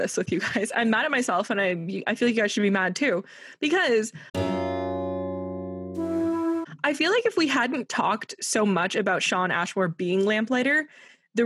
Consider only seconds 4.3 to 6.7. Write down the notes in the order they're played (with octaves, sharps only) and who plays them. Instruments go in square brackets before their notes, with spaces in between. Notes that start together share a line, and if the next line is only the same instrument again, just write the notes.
[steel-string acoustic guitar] F#2 F4
[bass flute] E4